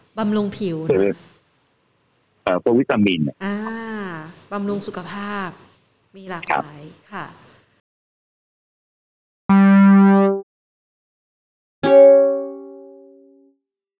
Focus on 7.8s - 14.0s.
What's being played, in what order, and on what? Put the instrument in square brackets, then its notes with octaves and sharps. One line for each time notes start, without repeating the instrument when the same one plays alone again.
[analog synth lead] G3
[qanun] C#4 G4 C#5